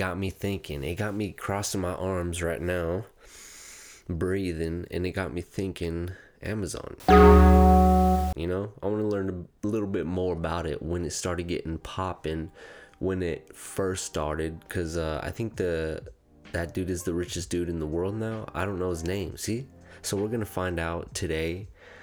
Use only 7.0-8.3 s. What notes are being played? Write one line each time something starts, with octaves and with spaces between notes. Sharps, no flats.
D2 F#3 G#4 D#6